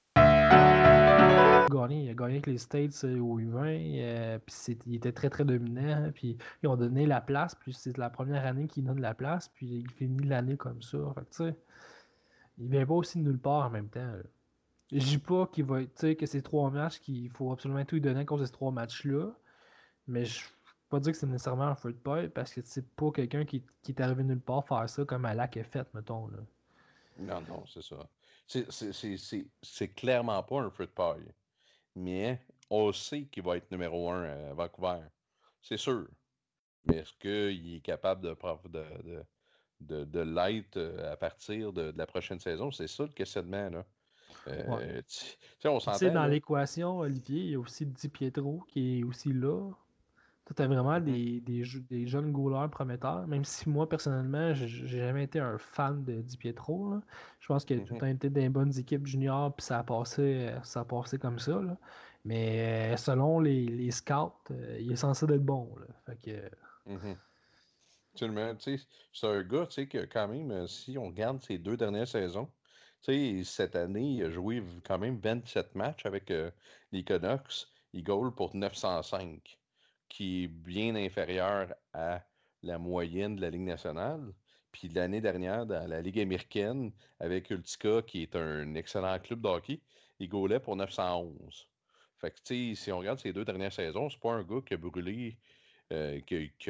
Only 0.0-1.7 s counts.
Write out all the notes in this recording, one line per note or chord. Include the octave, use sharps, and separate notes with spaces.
D2 E5
D3 F#3 F#5
D2 E5
D5
D3 F#3
C#5
B4
A4
B4